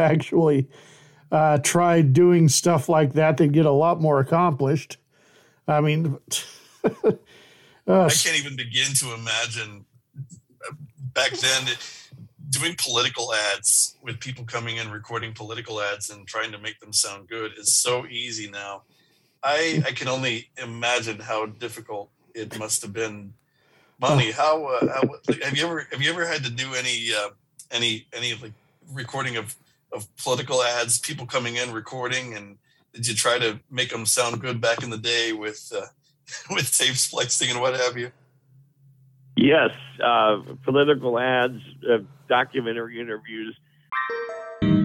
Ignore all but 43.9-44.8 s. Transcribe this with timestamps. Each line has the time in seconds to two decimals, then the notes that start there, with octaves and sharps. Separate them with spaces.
43.92 C6 D6 E6 G6 A6 A#6
44.10 A#4
44.29 E5
44.62 A2 D#3 E3 G3 D#4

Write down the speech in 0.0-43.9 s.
actually uh, try doing stuff like that, they'd get a lot more accomplished. I mean, uh, I can't even begin to imagine uh, back then doing political ads with people coming in recording political ads and trying to make them sound good is so easy now. I I can only imagine how difficult it must have been. Monty, how, uh, how have you ever have you ever had to do any uh, any any like recording of of political ads? People coming in recording, and did you try to make them sound good back in the day with uh, with tape splicing and what have you? Yes, uh, political ads, uh, documentary interviews.